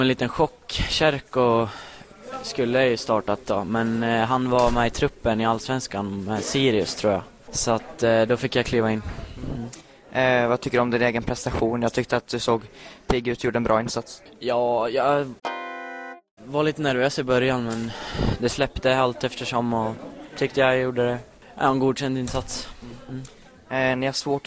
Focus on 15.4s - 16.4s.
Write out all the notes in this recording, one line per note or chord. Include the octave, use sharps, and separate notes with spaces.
G3 C4 D#4 F4 B4